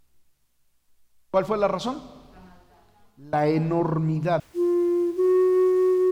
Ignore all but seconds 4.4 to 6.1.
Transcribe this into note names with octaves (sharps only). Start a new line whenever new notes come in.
F4
F#4